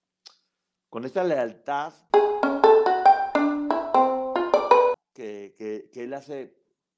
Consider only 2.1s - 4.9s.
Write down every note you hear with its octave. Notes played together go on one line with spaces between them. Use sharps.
G#4
C#4
A4
F#4
G5
D4
E4
C4
F4
D5
B4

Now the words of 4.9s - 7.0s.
que, que, él hace